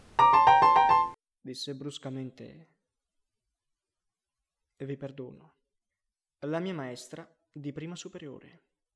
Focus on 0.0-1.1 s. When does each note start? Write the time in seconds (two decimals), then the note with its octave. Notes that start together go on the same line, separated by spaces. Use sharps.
0.19 A#5 D6
0.33 A5 C6
0.47 G5 A#5
0.62 A5 C6
0.76 G5 A#5
0.89 A5 C6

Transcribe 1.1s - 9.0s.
disse bruscamente Vi perdono. La mia maestra di prima superiore.